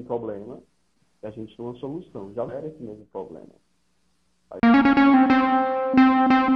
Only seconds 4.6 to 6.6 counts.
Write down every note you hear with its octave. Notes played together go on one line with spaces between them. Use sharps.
A#3
C#4
C#4
C#4
C4
C4
C4
C4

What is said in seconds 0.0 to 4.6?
problema, e a gente tinha uma solução. Já era esse mesmo problema. A